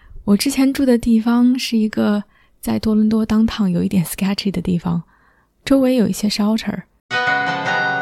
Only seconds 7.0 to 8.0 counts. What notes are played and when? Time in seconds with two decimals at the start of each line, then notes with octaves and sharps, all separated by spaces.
7.11 B3 B4 D#5 E5 F#5
7.27 C#3 G#3 F#4
7.46 F3 G#3 A5
7.65 C#3 F#3 G3 B3 A#5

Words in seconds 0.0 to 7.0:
我之前住的地方是一个 在多伦多当趟有一点 sketchy 的地方，周围有一些 shelter，